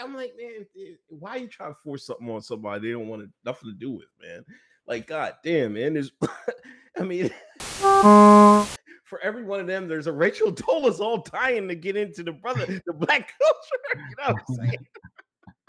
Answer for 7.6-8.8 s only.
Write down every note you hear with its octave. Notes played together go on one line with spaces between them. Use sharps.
G4
G#3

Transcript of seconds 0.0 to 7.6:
I'm like, man, why are you trying to force something on somebody they don't want nothing to do with, man? Like, god damn, man. There's, I mean